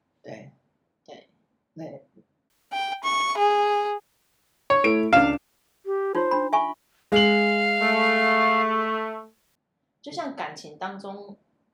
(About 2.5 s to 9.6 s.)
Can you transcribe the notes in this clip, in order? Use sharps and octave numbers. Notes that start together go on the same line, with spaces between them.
G5
C#6
G#4
C#5
A3 E4 D7
C#2 D4 F5 E7
G4
D#4 F4 C5 C#5
D4 B5
E5 G#5 B5 C#6
G#3 F5 F#7
A3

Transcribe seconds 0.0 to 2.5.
对对对，对